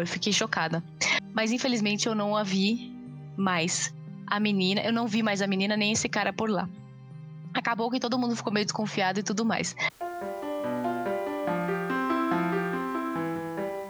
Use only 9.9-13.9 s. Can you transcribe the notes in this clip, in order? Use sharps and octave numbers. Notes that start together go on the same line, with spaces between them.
F4
G3
D4
B2
F4
G3
D4
F3
G4
C4
E4
F3
G4
C4
E4
E3
E3
G3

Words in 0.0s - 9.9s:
Eu fiquei chocada. Mas infelizmente eu não a vi mais. A menina, eu não vi mais a menina nem esse cara por lá. Acabou que todo mundo ficou meio desconfiado e tudo mais.